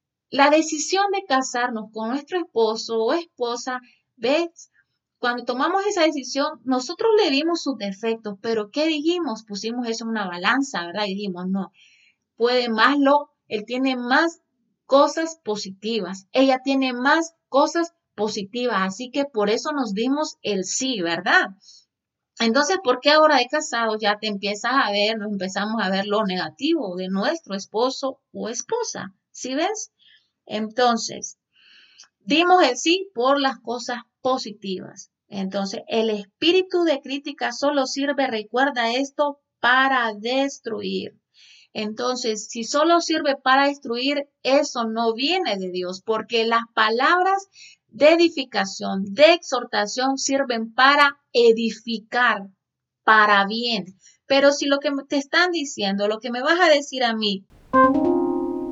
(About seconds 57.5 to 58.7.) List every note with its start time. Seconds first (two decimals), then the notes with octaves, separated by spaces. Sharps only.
57.73 C4 C5
57.84 C#4
57.94 D#4
58.05 F4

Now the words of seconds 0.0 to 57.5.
la decisión de casarnos con nuestro esposo o esposa, ¿ves? Cuando tomamos esa decisión, nosotros le vimos sus defectos, pero ¿qué dijimos? Pusimos eso en una balanza, ¿verdad? Y dijimos, no, puede más lo, él tiene más cosas positivas, ella tiene más cosas positiva. Así que por eso nos dimos el sí, ¿verdad? Entonces, ¿por qué ahora de casado ya te empiezas a ver, nos empezamos a ver lo negativo de nuestro esposo o esposa? ¿Sí ves? Entonces, dimos el sí por las cosas positivas. Entonces, el espíritu de crítica solo sirve, recuerda esto, para destruir. Entonces, si solo sirve para destruir, eso no viene de Dios, porque las palabras de edificación, de exhortación sirven para edificar, para bien. Pero si lo que te están diciendo, lo que me vas a decir a mí